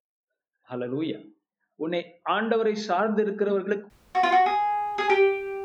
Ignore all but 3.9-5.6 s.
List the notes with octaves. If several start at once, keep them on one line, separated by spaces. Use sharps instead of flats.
F#4
F4
F#4
G#4
G#4
G4